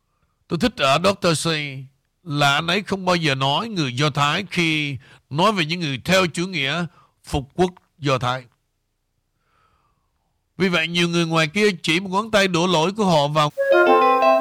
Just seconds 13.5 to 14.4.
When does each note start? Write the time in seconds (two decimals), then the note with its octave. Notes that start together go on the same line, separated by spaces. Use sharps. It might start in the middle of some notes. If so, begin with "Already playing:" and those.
13.58 C#5
13.72 F4 D#5
13.87 C4 A4
14.02 B4
14.22 E5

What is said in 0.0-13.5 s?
tôi thích ở Dr. C. là anh ấy không bao giờ nói người Do Thái khi nói về những người theo chủ nghĩa phục quốc Do Thái. Vì vậy nhiều người ngoài kia chỉ một ngón tay đổ lỗi của họ vào